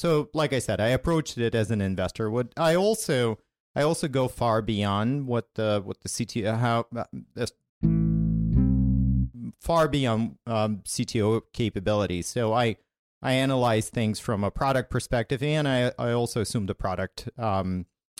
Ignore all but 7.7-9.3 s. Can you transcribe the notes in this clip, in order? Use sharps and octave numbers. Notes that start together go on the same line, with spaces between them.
A1 A2 E3
B1 A#2 G3 C4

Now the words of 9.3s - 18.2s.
far beyond um, CTO capabilities. So I I analyze things from a product perspective, and I I also assume the product um,